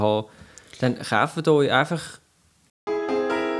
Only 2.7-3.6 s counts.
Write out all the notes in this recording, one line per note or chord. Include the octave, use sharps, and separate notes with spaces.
E4 G#4
C4 G#4
E4 A#4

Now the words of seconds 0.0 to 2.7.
haben, dann kauft euch einfach